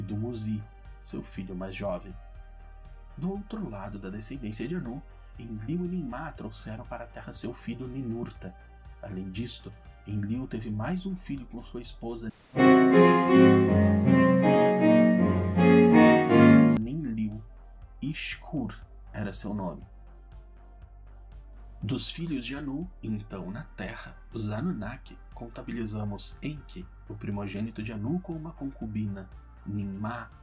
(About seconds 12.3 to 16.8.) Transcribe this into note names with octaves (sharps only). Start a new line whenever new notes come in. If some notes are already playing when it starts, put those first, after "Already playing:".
C3 D#3 F#3 C4 F#4
F3 C4 F4 G#4
G#2 F3 C4 F#4
F#2 D#3 G#3
C3 F#3 C4
C#3 F#3 A#3 D#4 G#4
A#2 F#3 A#3 D#4
F#2 F3 G#3
F3 A#3 C#4 G#4
D#3 A#3 D#4 F#4
G#2 D#3 A#3 C#4 F4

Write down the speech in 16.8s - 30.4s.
Ninlil. Ishkur era seu nome. Dos filhos de Anu, então na terra, os Anunnaki, contabilizamos Enki, o primogênito de Anu com uma concubina, Ninmá,